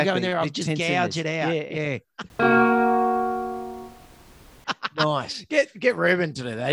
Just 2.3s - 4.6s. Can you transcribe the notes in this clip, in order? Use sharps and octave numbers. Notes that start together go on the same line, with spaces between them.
A#3 F#4